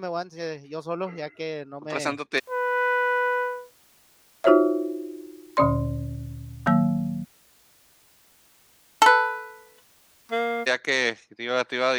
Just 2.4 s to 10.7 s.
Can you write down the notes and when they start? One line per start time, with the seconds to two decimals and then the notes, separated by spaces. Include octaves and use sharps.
2.50 B4
4.44 D#4 F4 F#4 C5 C#5 E5
5.57 D2 A#2 D3 C#4 D5 C6
6.66 D#3 F#3 A#3 E6
9.02 A4 B4
10.32 A#3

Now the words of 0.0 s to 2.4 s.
me voy yo solo, ya que no me... Presántate